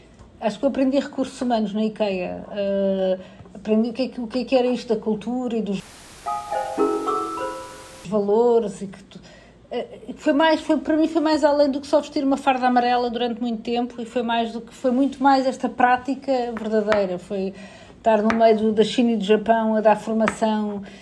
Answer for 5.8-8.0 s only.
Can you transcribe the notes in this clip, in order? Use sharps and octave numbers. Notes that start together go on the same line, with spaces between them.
F5 G#5 D#6
C5 C#5 D#5 E5 G5 G#5
C#4 E4 F#4 G#4 A#4 B4
A4 F#5 C#6 D6 E6
C5 C#5 B5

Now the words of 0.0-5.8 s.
Acho que eu aprendi recursos humanos na IKEA. Uh, aprendi o que, é que, o que, é que era isto da cultura e dos